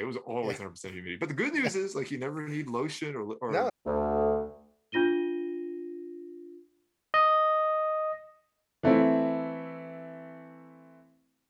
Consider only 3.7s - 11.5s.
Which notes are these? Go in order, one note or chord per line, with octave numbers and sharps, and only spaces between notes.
D2 A3
D4 F4 A#6 D#7 G7
D#5
E3 A3 C4 E4